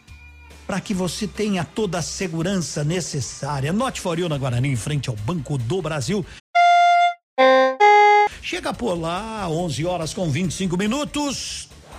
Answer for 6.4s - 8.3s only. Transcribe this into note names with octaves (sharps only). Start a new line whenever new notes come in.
F5
C4
G#4